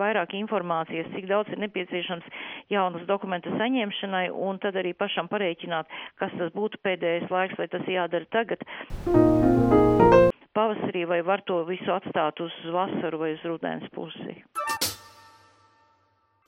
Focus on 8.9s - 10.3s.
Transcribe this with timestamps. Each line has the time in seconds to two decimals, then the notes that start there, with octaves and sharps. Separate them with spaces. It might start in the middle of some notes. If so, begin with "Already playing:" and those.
9.06 F4
9.14 A#2 D#4
9.43 C4 F4
9.56 A#2
9.71 D#4 G#4
9.99 F3 A#4
10.12 C5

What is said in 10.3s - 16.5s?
pavasarī, vai var to visu atstāt uz vasaru vai uz rudens pusi.